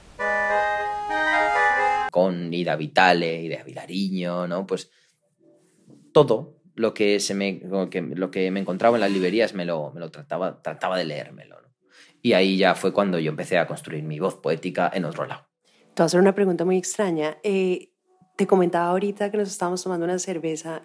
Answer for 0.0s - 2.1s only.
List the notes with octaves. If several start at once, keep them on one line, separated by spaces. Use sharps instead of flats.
G#3 B4 D5
G#4 C5 D#5
G#4
D#4 D#5 G5
B5
F5 G#5
G#4
B4 D5
C4
G#4 C5